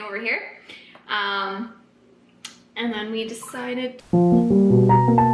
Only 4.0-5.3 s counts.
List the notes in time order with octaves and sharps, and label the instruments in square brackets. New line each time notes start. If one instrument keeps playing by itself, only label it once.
[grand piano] F3
A#3
G3
B2
B2 A#5
A#3
A5